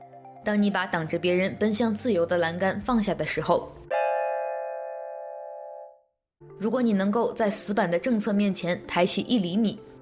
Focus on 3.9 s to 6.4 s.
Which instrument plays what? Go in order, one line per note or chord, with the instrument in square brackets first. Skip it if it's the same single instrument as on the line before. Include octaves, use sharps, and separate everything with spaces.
[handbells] C5 D5 E5 F5 G#5 A6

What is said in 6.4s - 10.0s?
如果你能够在死板的政策面前抬起一厘米，